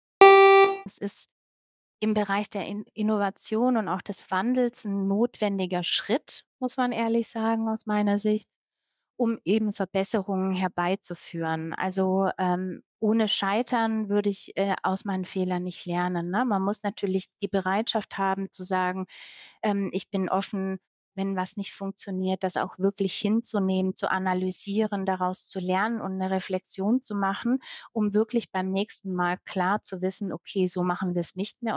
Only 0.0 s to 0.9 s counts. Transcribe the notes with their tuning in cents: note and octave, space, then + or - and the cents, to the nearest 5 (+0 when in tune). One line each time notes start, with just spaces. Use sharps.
G4 -5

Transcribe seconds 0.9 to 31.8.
es ist im Bereich der In Innovation und auch des Wandels ein notwendiger Schritt, muss man ehrlich sagen, aus meiner Sicht, um eben Verbesserungen herbeizuführen. Also ähm, ohne Scheitern würde ich äh, aus meinen Fehlern nicht lernen. Ne? Man muss natürlich die Bereitschaft haben zu sagen, ähm, ich bin offen, wenn was nicht funktioniert, das auch wirklich hinzunehmen, zu analysieren, daraus zu lernen und eine Reflexion zu machen, um wirklich beim nächsten Mal klar zu wissen, okay, so machen wir es nicht mehr